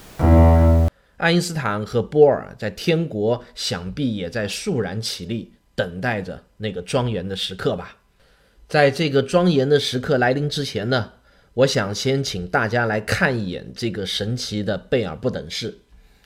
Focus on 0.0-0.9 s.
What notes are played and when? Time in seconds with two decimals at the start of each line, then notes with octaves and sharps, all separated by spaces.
0.18 E2